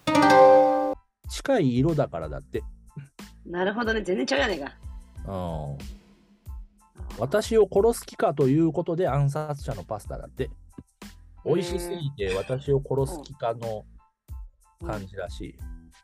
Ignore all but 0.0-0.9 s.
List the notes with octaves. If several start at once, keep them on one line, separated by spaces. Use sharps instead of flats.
D#4
D4
G4
C5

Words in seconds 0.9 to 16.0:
近い色だからだって。ー、なるほどね。全然ちゃうやねんか。うん。私を殺す気かということで暗殺者のパスタだって。美味しすぎて私を殺す気かの感じらし